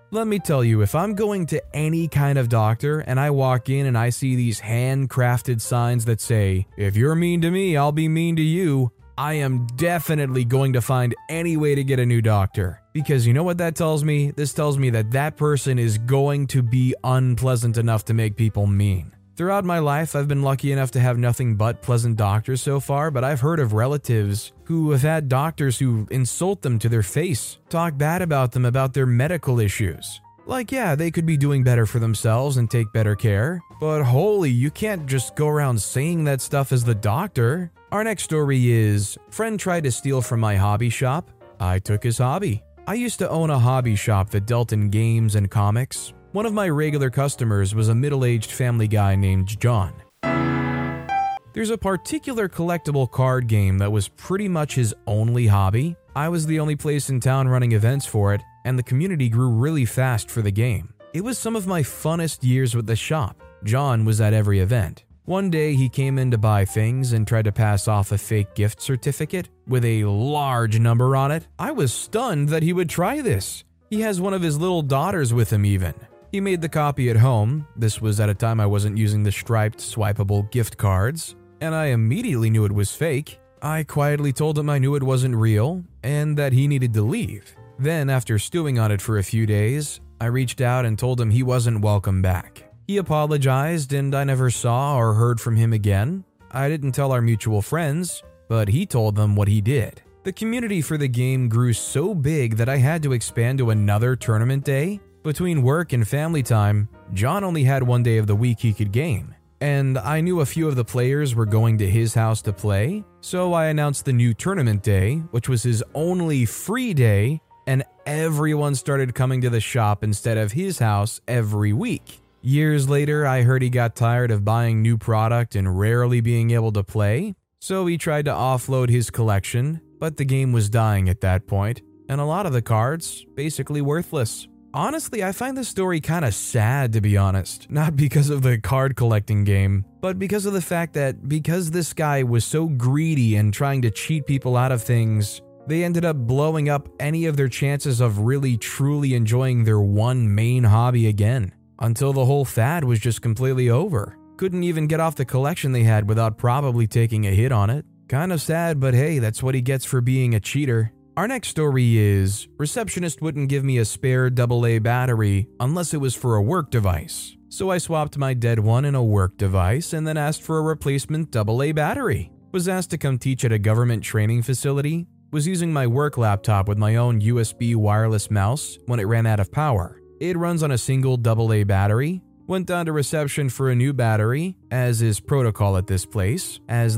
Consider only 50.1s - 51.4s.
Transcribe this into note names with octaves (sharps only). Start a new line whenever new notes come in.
E2 C#3 E3 E5
G5